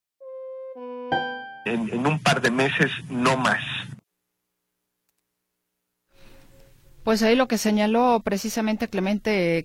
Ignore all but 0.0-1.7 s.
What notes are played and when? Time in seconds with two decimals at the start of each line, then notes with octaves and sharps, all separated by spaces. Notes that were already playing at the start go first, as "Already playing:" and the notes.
0.22 C5
0.76 B3
1.12 G5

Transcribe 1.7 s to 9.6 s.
en un par de meses, no más. Pues ahí lo que señaló precisamente Clemente